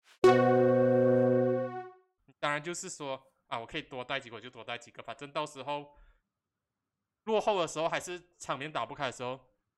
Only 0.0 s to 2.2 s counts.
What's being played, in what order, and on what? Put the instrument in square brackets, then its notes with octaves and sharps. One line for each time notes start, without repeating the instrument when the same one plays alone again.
[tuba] B2 [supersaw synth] F#4 [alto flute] C5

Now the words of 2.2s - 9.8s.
当然就是说啊，我可以多带几个就多带几个，反正到时候落后的时候还是场面打不开的时候，